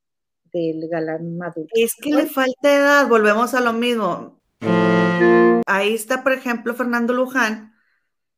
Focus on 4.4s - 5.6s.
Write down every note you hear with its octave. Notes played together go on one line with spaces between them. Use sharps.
A2 F3
A#3 F4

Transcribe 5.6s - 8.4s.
Ahí está, por ejemplo, Fernando Luján.